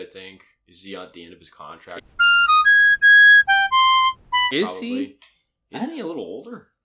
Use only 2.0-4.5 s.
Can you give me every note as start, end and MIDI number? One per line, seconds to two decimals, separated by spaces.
2.19 2.46 89
2.48 2.61 87
2.65 2.94 92
3.02 3.40 92
3.48 3.66 79
3.71 4.08 84
4.33 4.47 83